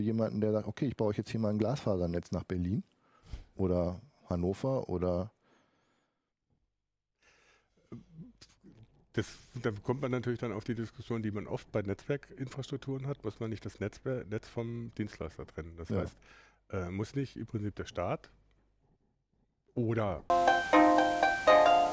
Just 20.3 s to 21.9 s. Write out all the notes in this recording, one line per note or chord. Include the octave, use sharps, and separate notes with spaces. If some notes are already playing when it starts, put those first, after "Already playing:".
Already playing: F3 C4
G5
F3 C4 D#4
G5
G5
D3 F3 G#3 D#5
F5